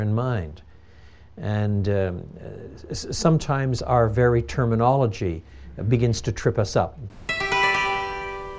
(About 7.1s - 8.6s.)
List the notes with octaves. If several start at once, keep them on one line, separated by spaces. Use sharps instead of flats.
E5
G4
B4
D5
G4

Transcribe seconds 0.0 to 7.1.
in mind. And um, sometimes our very terminology begins to trip us up